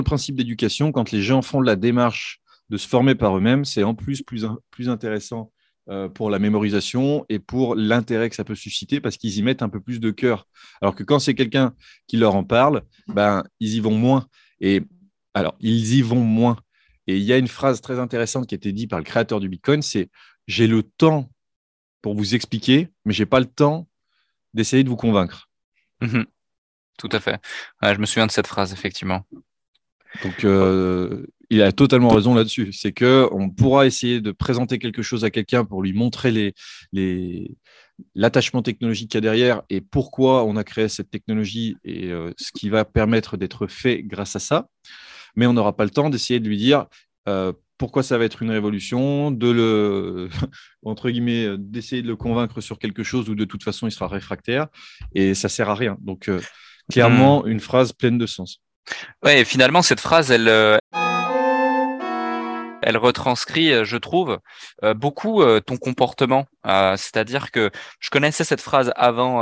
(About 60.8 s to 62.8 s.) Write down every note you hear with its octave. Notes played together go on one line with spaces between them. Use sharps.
F3 A#3 B3 G#5 D#6
B3 C4 C5 A5
A#3 E4 F#4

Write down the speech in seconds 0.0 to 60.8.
le principe d'éducation, quand les gens font la démarche de se former par eux-mêmes, c'est en plus plus, plus intéressant euh, pour la mémorisation et pour l'intérêt que ça peut susciter parce qu'ils y mettent un peu plus de cœur. Alors que quand c'est quelqu'un qui leur en parle, ben, ils y vont moins. Et alors, ils y vont moins. Et il y a une phrase très intéressante qui a été dite par le créateur du Bitcoin, c'est j'ai le temps pour vous expliquer, mais j'ai pas le temps d'essayer de vous convaincre. Mhm. Tout à fait. je me souviens de cette phrase, effectivement. Donc, euh, il a totalement raison là-dessus. C'est que on pourra essayer de présenter quelque chose à quelqu'un pour lui montrer les, les, l'attachement technologique qu'il y a derrière et pourquoi on a créé cette technologie et euh, ce qui va permettre d'être fait grâce à ça. Mais on n'aura pas le temps d'essayer de lui dire euh, pourquoi ça va être une révolution, de le, entre guillemets, d'essayer de le convaincre sur quelque chose où de toute façon il sera réfractaire et ça sert à rien. Donc, clairement, hmm. une phrase pleine de sens. Ouais, finalement, cette phrase, elle, euh,